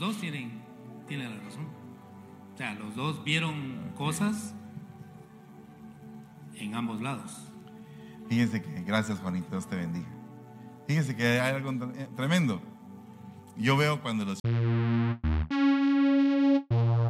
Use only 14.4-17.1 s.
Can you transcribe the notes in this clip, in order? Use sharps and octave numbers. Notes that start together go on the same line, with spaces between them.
A#2
D#2
C#4
A#2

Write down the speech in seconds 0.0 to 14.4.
dos tienen, tienen la razón. O sea, los dos vieron cosas en ambos lados. Fíjense que, gracias Juanito, Dios te bendiga. Fíjense que hay algo tre- tremendo. Yo veo cuando los